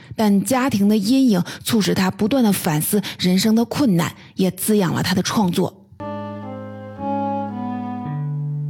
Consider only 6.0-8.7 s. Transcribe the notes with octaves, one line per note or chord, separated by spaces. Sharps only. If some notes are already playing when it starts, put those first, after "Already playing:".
Already playing: G#2 D4
C4
G#2 C#4
B3
D3